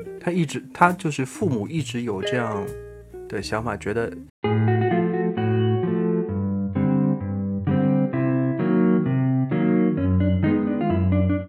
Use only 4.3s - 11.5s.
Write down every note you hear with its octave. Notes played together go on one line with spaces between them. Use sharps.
A2 G#4
F#4
F#4
F3 A3 F4
F#4
A2 F#4
F3 A3
G2
D3 G3 C4
G2
D3 G3 C4
C3 E4
D#3 F#3 A#3
C3
D#3 F#3 A#3
F#2 C#4
D4
D#3 G#3 B3 D#4
D4
F4
F#2 E4
D4
D4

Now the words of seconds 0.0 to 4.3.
他一直，他就是父母一直有这样的想法，觉得，